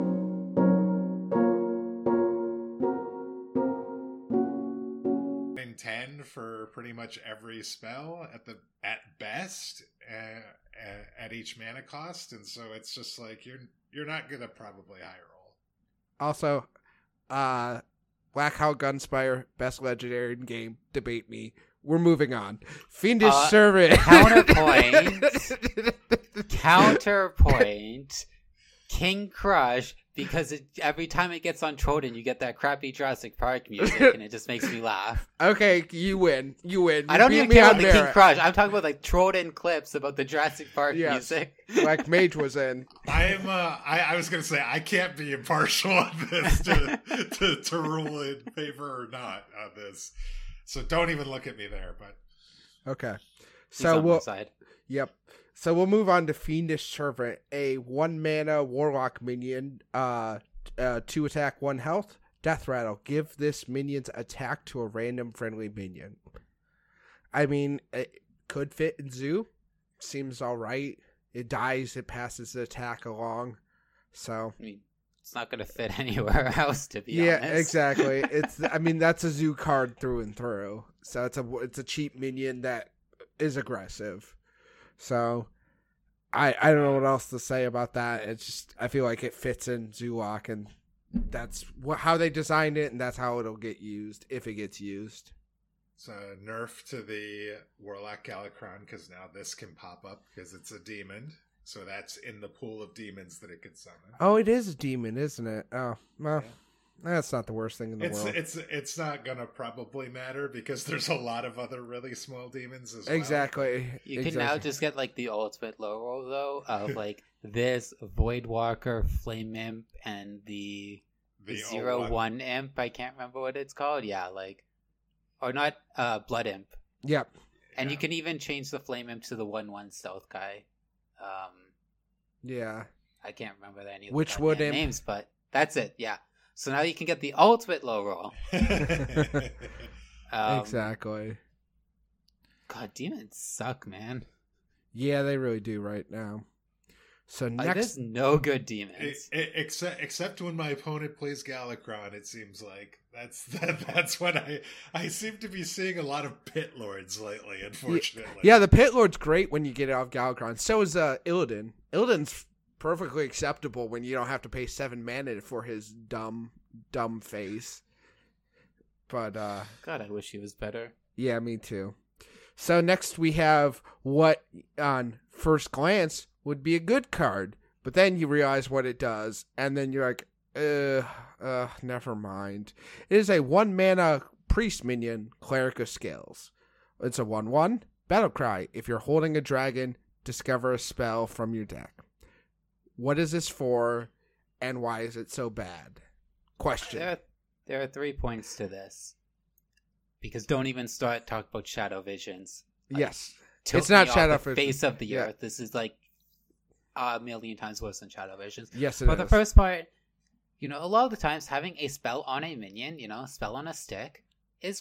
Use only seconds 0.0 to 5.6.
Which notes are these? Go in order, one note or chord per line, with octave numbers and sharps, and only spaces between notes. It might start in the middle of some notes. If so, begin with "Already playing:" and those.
Already playing: F#3 C4 D#4 A#4 C#5
F#3 C4 D#4 A#4 C#5
A#3 F4 A#4 C#5
A#3 F4 A#4 C#5
C4 F#4 A#4
C4 F#4 A#4
A#3 C#4 F#4
A#3 C#4 F#4